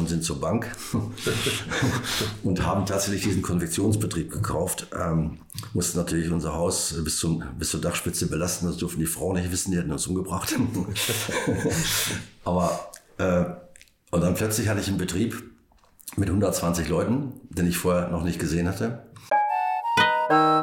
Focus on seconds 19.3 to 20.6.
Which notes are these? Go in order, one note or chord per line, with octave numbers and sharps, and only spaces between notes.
D5 G#5
F#5 A5
A#5
B4 D#5
D#3 D5 E6